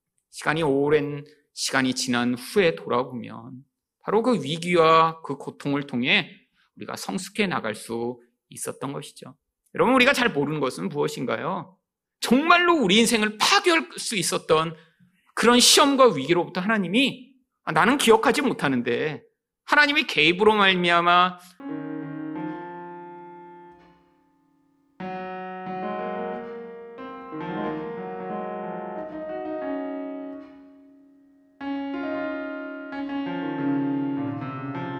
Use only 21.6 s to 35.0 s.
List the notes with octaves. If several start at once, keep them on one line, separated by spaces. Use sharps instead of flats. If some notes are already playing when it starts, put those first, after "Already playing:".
Already playing: C4 C#4
D#3
D#3
F3
F#3
F#3
G#3
A#3
A#3
A#3
C4
D#3
F3
F#3
G#3
A#3
F#3
F#3
G#3
F3
D#4
D#4
F#4
D#4
C#4
C#4
F4
D#4
F4
C#4
C#4
F3
D#3
C#3
A#2
C3
C3
C#3
F3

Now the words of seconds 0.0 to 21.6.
시간이 오랜 시간이 지난 후에 돌아보면, 바로 그 위기와 그 고통을 통해 우리가 성숙해 나갈 수 있었던 것이죠. 여러분, 우리가 잘 모르는 것은 무엇인가요? 정말로 우리 인생을 파괴할 수 있었던 그런 시험과 위기로부터 하나님이 아, 나는 기억하지 못하는데 하나님의 개입으로 말미암아